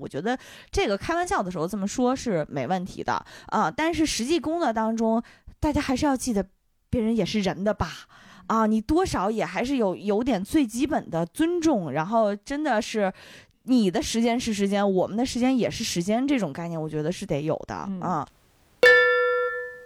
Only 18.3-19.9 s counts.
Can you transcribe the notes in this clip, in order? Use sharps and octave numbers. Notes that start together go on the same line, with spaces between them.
B4 A6